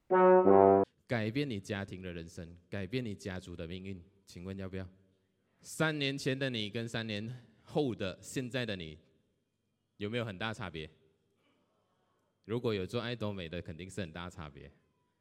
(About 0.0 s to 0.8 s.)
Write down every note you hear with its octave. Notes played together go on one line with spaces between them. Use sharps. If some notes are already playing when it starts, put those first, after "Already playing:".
F#3
G2